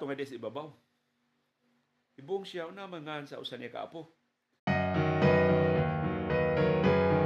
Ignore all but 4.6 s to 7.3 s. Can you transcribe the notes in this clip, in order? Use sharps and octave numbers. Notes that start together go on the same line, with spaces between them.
F#2 D#5 F#5
D#3 F#3
F#2 B4 D#5
D#3 F#3
D#2
D#3 F#3
D#2 B4 D#5
D#3 F#3 A#4 C#5
F#2 G#4 B4
D#3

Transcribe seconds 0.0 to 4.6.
nga sa ibabaw. Ibong siya na mangan sa usa niya ka apo.